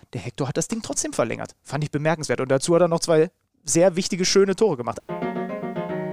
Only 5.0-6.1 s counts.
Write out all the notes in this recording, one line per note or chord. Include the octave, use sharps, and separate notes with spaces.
F3 G#3
F#3 A#3
F#3 A#3
G#3 C4
F#3 A#3
F3 G#3
D#3 F#3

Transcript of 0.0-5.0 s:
Der Hector hat das Ding trotzdem verlängert. Fand ich bemerkenswert. Und dazu hat er noch zwei sehr wichtige, schöne Tore gemacht.